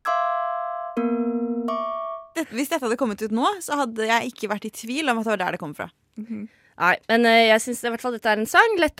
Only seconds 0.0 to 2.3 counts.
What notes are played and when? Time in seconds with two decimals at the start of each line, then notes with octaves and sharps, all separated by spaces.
0.05 E5 F5 C6 D6 E6 G#6
0.97 A#3 B3 A#4
1.68 E5 C#6 D6